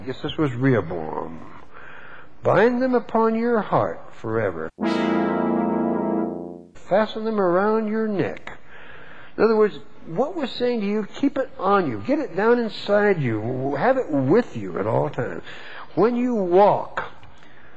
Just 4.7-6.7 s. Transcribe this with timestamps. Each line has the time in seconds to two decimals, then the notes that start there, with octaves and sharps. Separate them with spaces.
4.80 F2 G#3 A#3 E4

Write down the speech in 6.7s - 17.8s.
Fasten them around your neck. In other words, what we're saying to you, keep it on you. Get it down inside you. Have it with you at all times. When you walk,